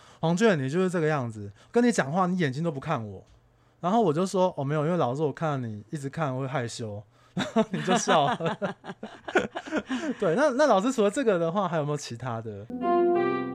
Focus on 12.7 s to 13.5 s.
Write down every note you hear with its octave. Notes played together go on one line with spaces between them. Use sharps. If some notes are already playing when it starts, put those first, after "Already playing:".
Already playing: F2 B3
G3 F4
C3 G4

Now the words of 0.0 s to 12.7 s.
黄俊远，你就是这个样子，跟你讲话你眼睛都不看我。然后我就说，哦没有，因为老师我看到你一直看我会害羞。你就笑了，对，那那老师除了这个的话，还有没有其他的？